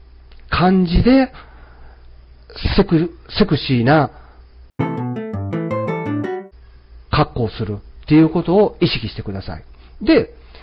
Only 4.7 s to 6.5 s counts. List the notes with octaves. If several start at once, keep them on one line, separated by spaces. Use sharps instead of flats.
C3 E3 A3 A4
B2
A3
G2
E3 A3
A2 C5
E3 G3 A4
A2 D4
G3 F#4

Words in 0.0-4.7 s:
感じで、セク、セクシーな